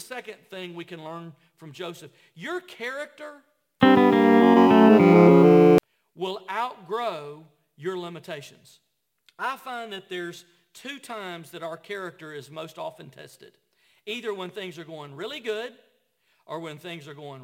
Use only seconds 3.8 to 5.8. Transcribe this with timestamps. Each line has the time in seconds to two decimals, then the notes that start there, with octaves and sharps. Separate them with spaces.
3.83 G2 C4
3.97 B3
4.13 A#3
4.41 F#2
4.55 F#2
4.71 A3
4.89 G#2
4.99 G2 F3
5.14 G#2
5.28 C#3
5.43 D3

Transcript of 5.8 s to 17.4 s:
will outgrow your limitations. I find that there's two times that our character is most often tested. Either when things are going really good or when things are going